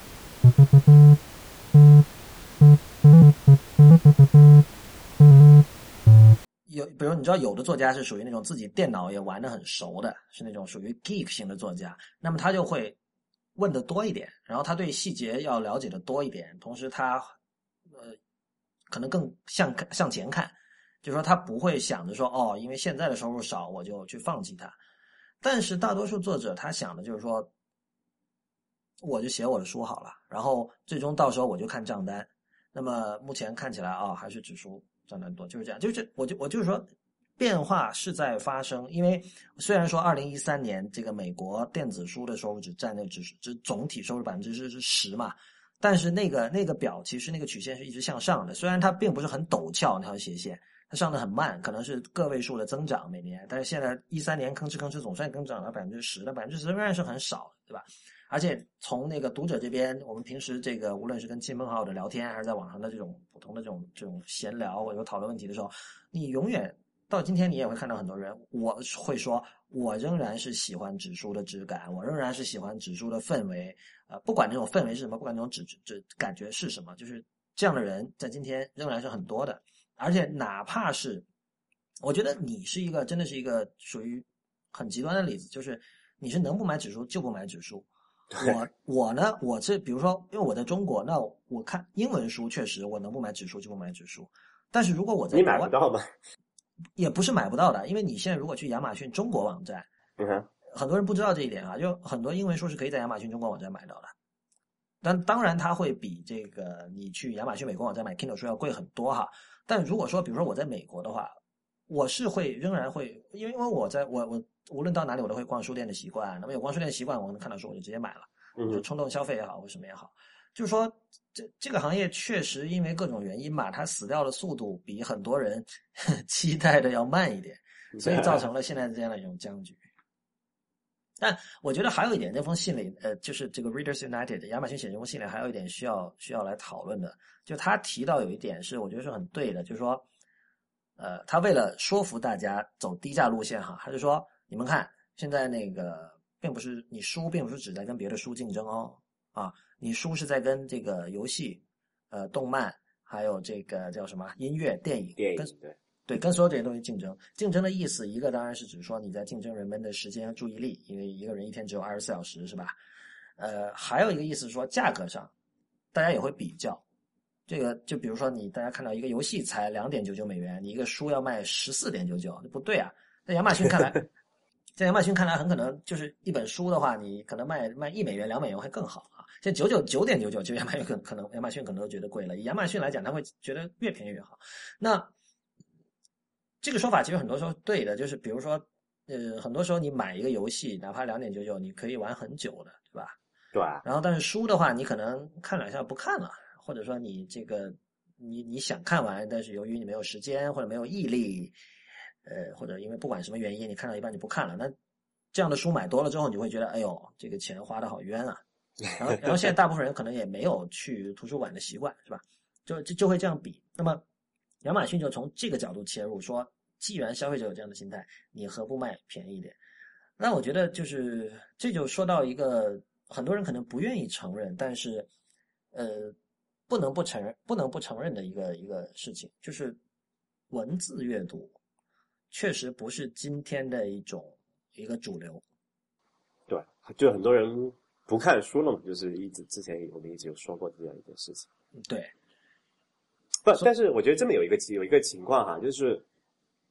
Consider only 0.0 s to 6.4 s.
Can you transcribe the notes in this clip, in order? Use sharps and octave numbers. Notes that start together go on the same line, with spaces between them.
B2
C#3
C#3
D3
D3
D3
D3
E3
D3
C#3
D3
E3
D3
C#3
D3
D3
C#3
D3
A2